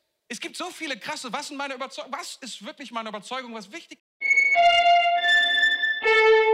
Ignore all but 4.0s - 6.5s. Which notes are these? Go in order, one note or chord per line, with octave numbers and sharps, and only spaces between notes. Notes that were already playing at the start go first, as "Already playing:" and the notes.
C#7
F5
A6
A4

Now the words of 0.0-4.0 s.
Es gibt so viele krasse, was, sind meine was ist wirklich meine Überzeugung, was wichtig